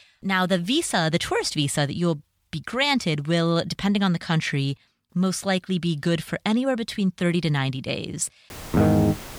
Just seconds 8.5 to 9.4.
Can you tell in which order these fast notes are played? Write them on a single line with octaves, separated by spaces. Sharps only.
E2 G#2 D#3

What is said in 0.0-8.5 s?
Now, the visa, the tourist visa that you'll be granted, will, depending on the country, most likely be good for anywhere between 30 to 90 days